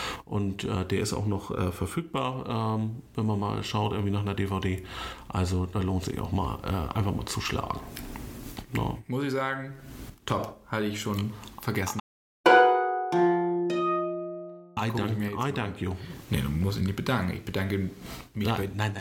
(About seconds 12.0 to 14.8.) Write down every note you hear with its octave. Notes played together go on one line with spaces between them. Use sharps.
F#4 G#4 A#4 B4 F#5
F3
D#5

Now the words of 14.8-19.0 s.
I, Guck ich thank, mir jetzt I thank you. Nee, du musst ihn nicht bedanken. Ich bedanke mich Nein, bei nein, nein.